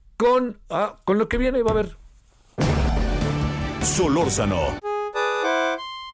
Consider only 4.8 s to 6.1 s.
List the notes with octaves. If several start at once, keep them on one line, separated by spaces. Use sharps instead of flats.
G#4
G#4 B4 D5 A5 D#6
E4 C5 F#5 D6
C6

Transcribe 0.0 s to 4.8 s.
con, ah, con lo que viene. Va a haber. Solórzano,